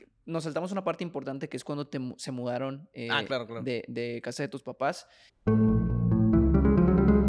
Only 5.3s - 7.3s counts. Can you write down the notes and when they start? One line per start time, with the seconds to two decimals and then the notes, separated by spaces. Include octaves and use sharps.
5.47 A2 A3
5.68 A#1
5.90 A#1
6.11 A2
6.33 C#2 E3
6.54 C#3 G3
6.65 G#3
6.76 C#2 F3
6.88 F#3
6.97 C#2 G3
7.08 G#3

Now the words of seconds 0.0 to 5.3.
nos saltamos una parte importante que es cuando te, se mudaron ah, De, de, casa de tus papás